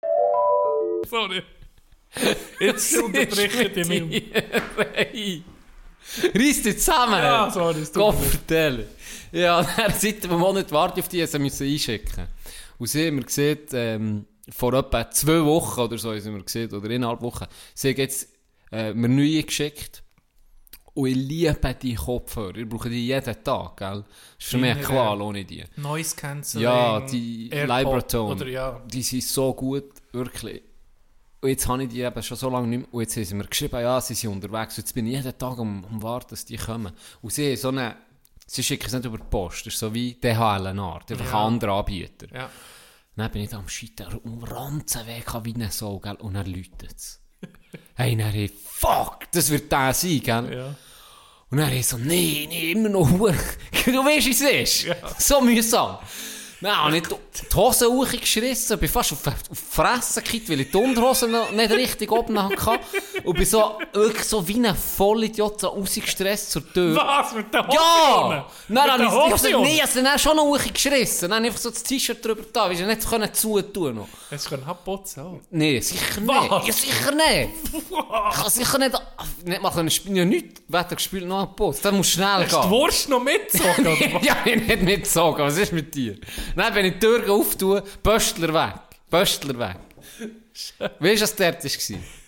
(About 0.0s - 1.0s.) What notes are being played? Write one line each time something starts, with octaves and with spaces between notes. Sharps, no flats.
D5 E5
F5
B4
G5
D5 B5
B4
A4
F4